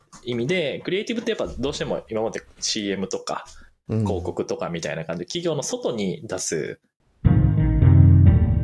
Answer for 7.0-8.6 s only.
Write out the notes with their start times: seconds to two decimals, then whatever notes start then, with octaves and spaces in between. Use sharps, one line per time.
7.25 C2 G#2 D#3 F3
7.57 A1 D#3
7.82 F#2 C3 D#3
8.26 G1 D#2 A2 G3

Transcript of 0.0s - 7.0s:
意味で、クリエイティブってやっぱどうしても今まで CM とかうん広告とかみたいな感じで、企業の外に出す